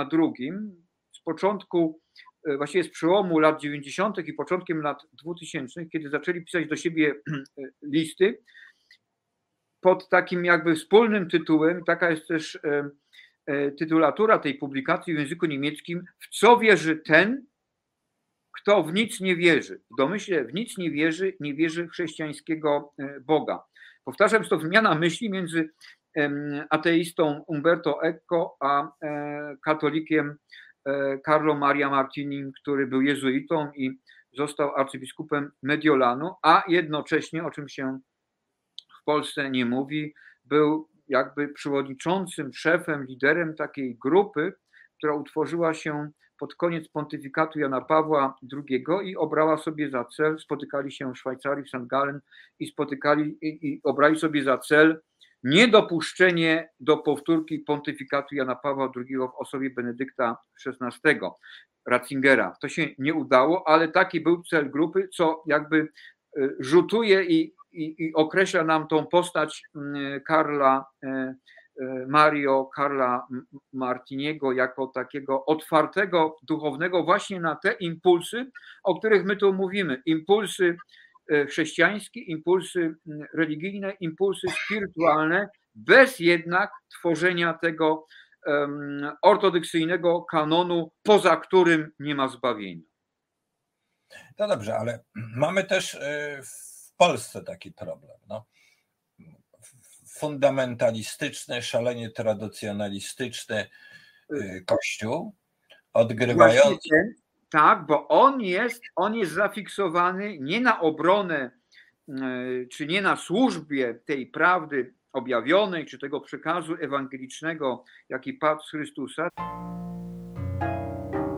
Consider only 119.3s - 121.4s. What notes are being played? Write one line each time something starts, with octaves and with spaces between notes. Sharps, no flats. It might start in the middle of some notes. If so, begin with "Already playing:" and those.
A#1 F3 A5 C6
F#2 B2
D2 E4 A#4 F5 G#5 A#6
G1 C#4 D#4 E4 G4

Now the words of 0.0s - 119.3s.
drugim z początku e, właściwie z przełomu lat 90. i początkiem lat 2000, kiedy zaczęli pisać do siebie listy pod takim jakby wspólnym tytułem, taka jest też tytulatura tej publikacji w języku niemieckim, w co wierzy ten, kto w nic nie wierzy. W domyśle w nic nie wierzy, nie wierzy chrześcijańskiego Boga. Powtarzam, jest to wymiana myśli między ateistą Umberto Eco, a e, katolikiem e, Carlo Maria Martinim, który był jezuitą i został arcybiskupem Mediolanu, a jednocześnie, o czym się w Polsce nie mówi, był jakby przewodniczącym, szefem, liderem takiej grupy, która utworzyła się pod koniec pontyfikatu Jana Pawła II i obrała sobie za cel, spotykali się w Szwajcarii, w St. Gallen i spotykali i, i obrali sobie za cel niedopuszczenie do powtórki pontyfikatu Jana Pawła II w osobie Benedykta XVI, Ratzingera. To się nie udało, ale taki był cel grupy, co jakby e, rzutuje i, i, i określa nam tą postać mm, Karla e, e, Mario Karla Martiniego jako takiego otwartego duchownego właśnie na te impulsy, o których my tu mówimy. Impulsy chrześcijańskie, impulsy religijne, impulsy spirytualne, bez jednak tworzenia tego ortodoksyjnego kanonu, poza którym nie ma zbawienia. No dobrze, ale mamy też e, w Polsce taki problem. No. Fundamentalistyczny, szalenie tradycjonalistyczny e, kościół, odgrywający. Tak, bo on jest, on jest zafiksowany nie na obronę, e, czy nie na służbie tej prawdy objawionej, czy tego przekazu ewangelicznego, jaki padł z Chrystusa,